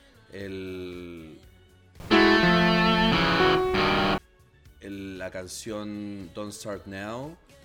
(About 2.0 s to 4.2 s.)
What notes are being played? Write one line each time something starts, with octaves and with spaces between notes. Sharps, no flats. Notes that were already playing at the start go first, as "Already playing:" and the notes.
G#3 A3 E4 F#4
F3
C#3 E3
F#4
G2 D#3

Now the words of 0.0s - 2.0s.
El,